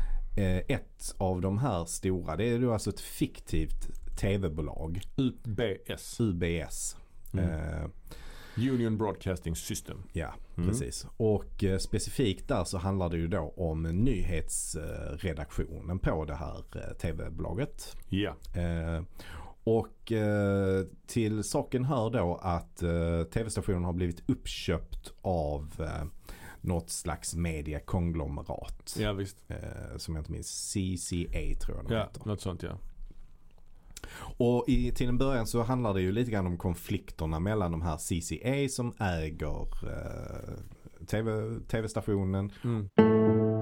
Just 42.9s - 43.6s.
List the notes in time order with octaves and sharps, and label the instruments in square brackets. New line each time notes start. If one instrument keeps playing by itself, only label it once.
[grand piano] A2 [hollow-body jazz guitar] A3
[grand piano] A2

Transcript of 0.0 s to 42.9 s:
eh, ett av de här stora. Det är då alltså ett fiktivt tv-bolag. UBS. UBS. Mm. Union Broadcasting System. ja, Mm. precis. Och eh, specifikt där så handlar det ju då om nyhetsredaktionen på det här eh, tv-bolaget. Ja. Eh, och eh, till saken hör då att eh, tv-stationen har blivit uppköpt av eh, något slags mediekonglomerat. Ja visst. Eh, som jag inte minns, CCA tror jag de Ja, heter. något sånt ja. Och i, till en början så handlar det ju lite grann om konflikterna mellan de här CCA som äger eh, TV, tv-stationen Mm.